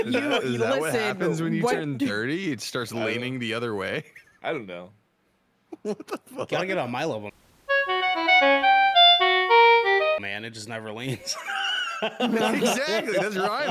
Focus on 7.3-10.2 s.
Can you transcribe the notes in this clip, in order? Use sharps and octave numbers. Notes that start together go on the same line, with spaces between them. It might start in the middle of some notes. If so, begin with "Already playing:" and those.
C#5
F#4
F#5
E4
F#5
C#4
G5
F5
F#4
A#4
G4
D#5